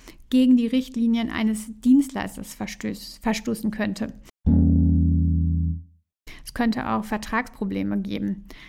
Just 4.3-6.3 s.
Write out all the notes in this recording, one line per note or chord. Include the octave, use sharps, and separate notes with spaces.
E2 G3 A#3 C#4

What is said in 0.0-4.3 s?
gegen die Richtlinien eines Dienstleisters verstoßen könnte.